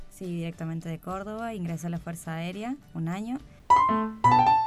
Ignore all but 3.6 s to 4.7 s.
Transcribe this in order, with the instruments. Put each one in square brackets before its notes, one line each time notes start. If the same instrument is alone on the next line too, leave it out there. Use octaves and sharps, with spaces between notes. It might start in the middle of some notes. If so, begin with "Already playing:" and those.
[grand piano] B5
C6
A3
B2 B5
A5
G5
A5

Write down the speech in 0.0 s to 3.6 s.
Sí, directamente de Córdoba, ingresé a la Fuerza Aérea un año